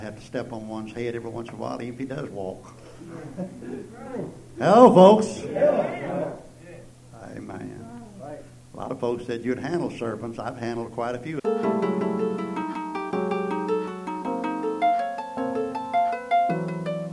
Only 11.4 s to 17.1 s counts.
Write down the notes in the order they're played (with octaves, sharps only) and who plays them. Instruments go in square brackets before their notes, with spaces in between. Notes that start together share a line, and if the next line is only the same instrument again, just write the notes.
[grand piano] G#3 A#3 [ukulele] A4
[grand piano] G3 A3 [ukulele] E4
[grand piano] F#3 G#3 [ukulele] E4
[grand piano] G3 A3 [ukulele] E4
[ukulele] A4
E4
D#4
D#4
G4
[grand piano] F#3 G#3 [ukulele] G4
[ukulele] G4
D#4
A4
F#4
D#4
[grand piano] A#3 C4 [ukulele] D#4
[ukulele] D#4
A4
F5
C#5
A5
[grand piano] A#3 C4 [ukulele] C#5
[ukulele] A4
A5
F5
B4
F5
[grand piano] E3 F#3 [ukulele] B4
[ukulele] B4
D5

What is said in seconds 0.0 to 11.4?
have to step on one's head every once in a while, even if he does walk. Hello, folks. Amen. A lot of folks said you'd handle serpents. I've handled quite a few